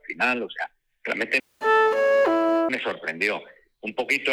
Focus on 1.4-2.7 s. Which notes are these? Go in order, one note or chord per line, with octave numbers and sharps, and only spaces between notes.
A4
C#5
E4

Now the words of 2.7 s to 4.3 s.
me sorprendió. Un poquito